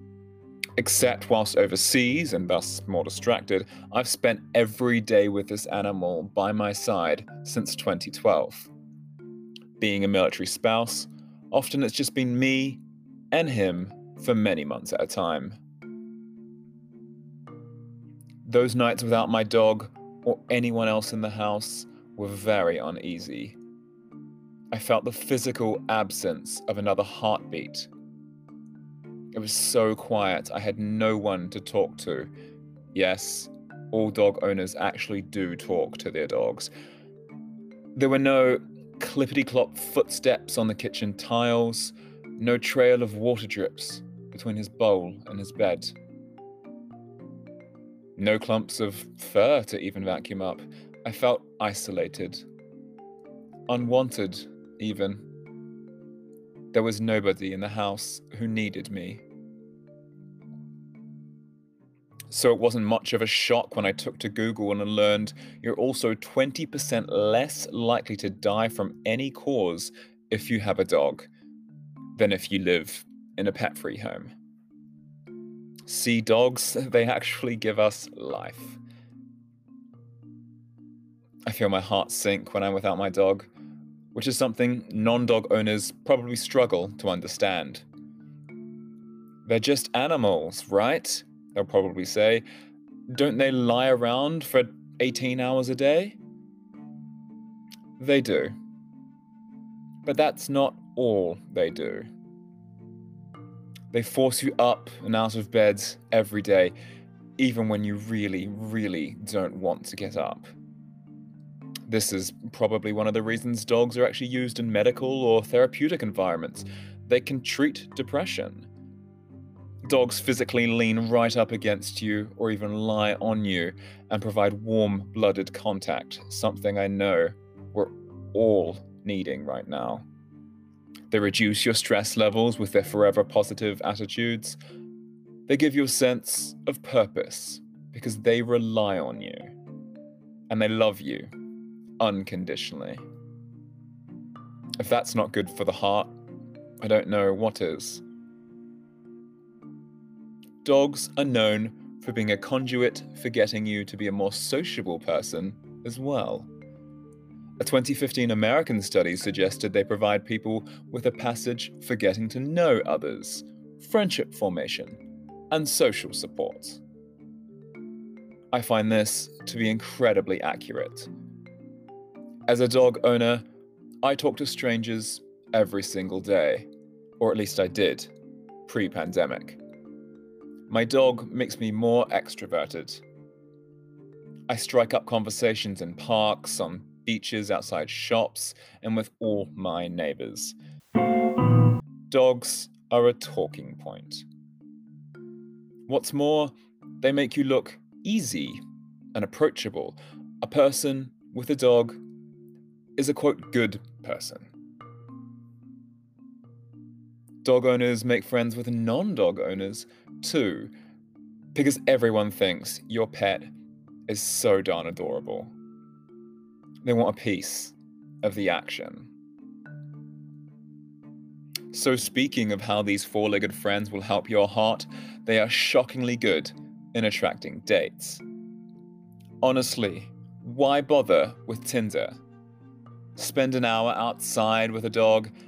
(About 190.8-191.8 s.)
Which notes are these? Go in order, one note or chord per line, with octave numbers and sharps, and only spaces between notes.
A3 A#3 F#4 C5 F5
A#2 D#3 F3 B3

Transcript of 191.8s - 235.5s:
Dogs are a talking point. What's more, they make you look easy and approachable. A person with a dog is a quote good person. Dog owners make friends with non dog owners too, because everyone thinks your pet is so darn adorable. They want a piece of the action. So, speaking of how these four legged friends will help your heart, they are shockingly good in attracting dates. Honestly, why bother with Tinder Spend an hour outside with a dog,